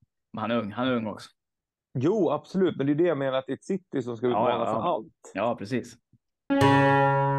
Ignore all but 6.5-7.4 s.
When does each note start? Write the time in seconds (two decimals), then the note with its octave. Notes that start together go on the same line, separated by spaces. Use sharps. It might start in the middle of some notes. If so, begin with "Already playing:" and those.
Already playing: C#4
6.61 C#3